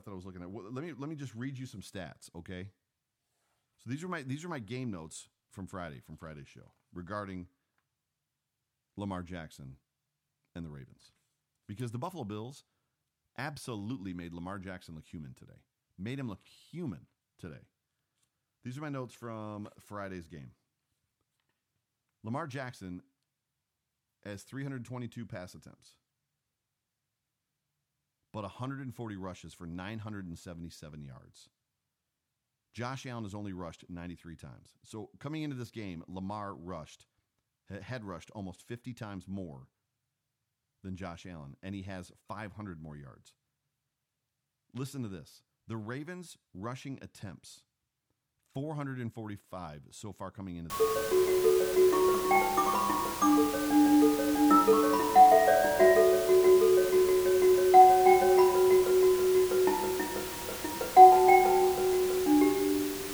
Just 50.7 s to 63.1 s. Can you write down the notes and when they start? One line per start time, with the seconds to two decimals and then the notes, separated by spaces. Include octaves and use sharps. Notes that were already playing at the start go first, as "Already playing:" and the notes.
Already playing: C#6
50.80 A4
50.96 C#5
51.11 F#4
51.28 F#4
51.44 A4
51.60 C#5
51.76 F#4
51.92 E4 C#6
52.08 B4
52.14 C#6
52.25 E4
52.31 G5
52.35 A5
52.42 B4
52.57 E4 D6
52.66 C#6
52.73 B4 B5
52.83 C#6
52.90 E4
53.05 B4
53.22 D4 D6
53.37 A4
53.54 C#5
53.70 D4
53.86 D4
54.02 A4
54.19 C#5
54.35 D4
54.51 E4 E6
54.67 A4
54.73 C#6
54.83 C#5
54.93 B5
55.00 E4
55.16 E4 F#5
55.32 A4 E5
55.48 C#5 D5
55.63 E4 D5
55.79 F#4 E5
55.96 A4
56.13 C#5
56.29 F#4
56.44 F#4
56.61 A4
56.77 C#5
56.92 F#4
57.09 F#4
57.26 C#5
57.42 F#4
57.58 C#5
57.74 F#4 F#5
57.90 C#5
58.06 F#4 G5
58.22 C#5
58.38 F#4 B5
58.55 B4
58.71 F#4
58.86 B4
59.02 F#4
59.19 B4
59.35 F#4
59.51 B4
59.67 E4 A5
59.84 B4
60.00 E4
60.16 B4
60.32 E4
60.49 B4
60.64 E4
60.81 B4
60.97 F#4 F#5
61.12 B4 A5
61.28 F#4 G5
61.45 B4 A5
61.61 F#4
61.77 B4
61.93 F#4
62.10 B4
62.26 D4
62.41 G4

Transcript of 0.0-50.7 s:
that I was looking at. Let me let me just read you some stats, okay? So these are my these are my game notes from Friday from Friday's show regarding Lamar Jackson and the Ravens, because the Buffalo Bills absolutely made Lamar Jackson look human today. Made him look human today. These are my notes from Friday's game. Lamar Jackson has 322 pass attempts, but 140 rushes for 977 yards. Josh Allen has only rushed 93 times. So coming into this game, Lamar rushed, had rushed almost 50 times more than Josh Allen, and he has 500 more yards. Listen to this the Ravens' rushing attempts 445 so far coming into